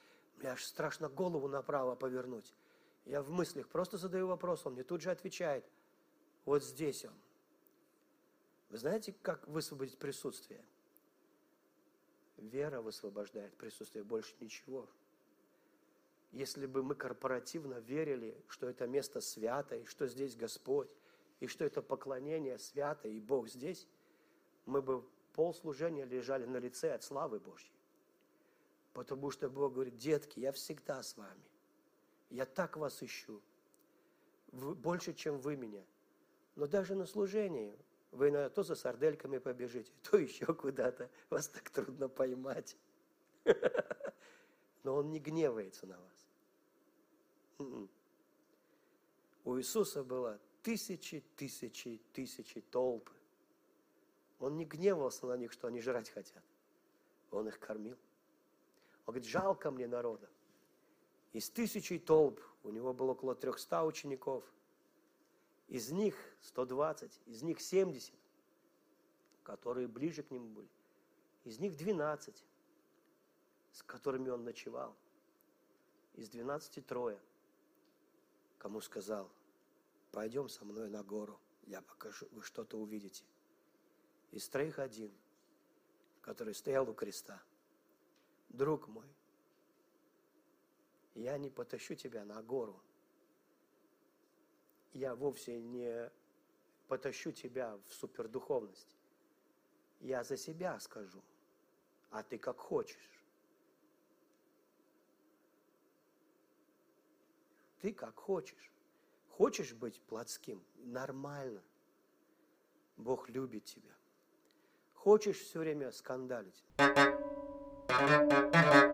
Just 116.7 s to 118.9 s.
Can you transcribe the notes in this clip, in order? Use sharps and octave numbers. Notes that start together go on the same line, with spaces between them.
C#3
C#3
B2
C#3
D3
C#3
E3
D3
C#3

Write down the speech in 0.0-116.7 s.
Мне аж страшно голову направо повернуть. Я в мыслях просто задаю вопрос, он мне тут же отвечает. Вот здесь он. Вы знаете, как высвободить присутствие? Вера высвобождает присутствие, больше ничего. Если бы мы корпоративно верили, что это место свято, и что здесь Господь, и что это поклонение свято, и Бог здесь, мы бы полслужения лежали на лице от славы Божьей. Потому что Бог говорит, детки, я всегда с вами. Я так вас ищу. Больше, чем вы меня. Но даже на служении вы иногда то за сардельками побежите, то еще куда-то. Вас так трудно поймать. Но Он не гневается на вас. М-м. У Иисуса было тысячи, тысячи, тысячи толпы. Он не гневался на них, что они жрать хотят. Он их кормил. Он говорит, жалко мне народа. Из тысячи толп, у него было около 300 учеников– из них 120, из них 70, которые ближе к нему были. Из них 12, с которыми он ночевал. Из 12 трое. Кому сказал, пойдем со мной на гору, я покажу, вы что-то увидите. Из троих один, который стоял у креста. Друг мой, я не потащу тебя на гору, я вовсе не потащу тебя в супердуховность. Я за себя скажу, а ты как хочешь. Ты как хочешь. Хочешь быть плотским? Нормально. Бог любит тебя. Хочешь все время скандалить?